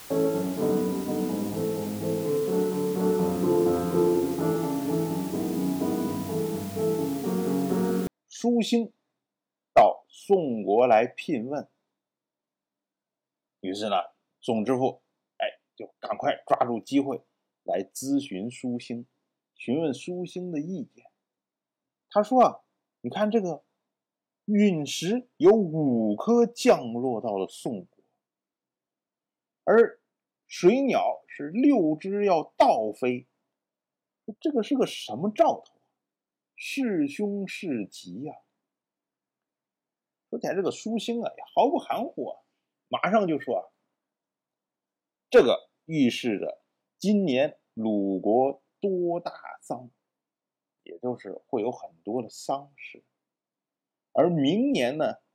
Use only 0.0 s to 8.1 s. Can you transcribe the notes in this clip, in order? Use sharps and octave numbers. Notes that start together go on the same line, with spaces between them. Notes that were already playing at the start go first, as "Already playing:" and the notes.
E3 A3 C#4
F#2
D3 G3 B3 D#4
F#2
D3 G3 B3 D#4
G#2
E3 A3 C4
G#2
E3 A3 C4
D3
F#3 A3 D4
D3
F#3 A3 D4
F2
D3 F3
F2
D3 F3
C#3
E3 A3 D4
C#3
E3 A3 D4
F#2
D#3 G#3 B3 E4
F#2
D#3 G#3 B3 E4
G2
E3 A3
G2
E3 A3
C#3
F#3 A#3
C#3
F#3 A#3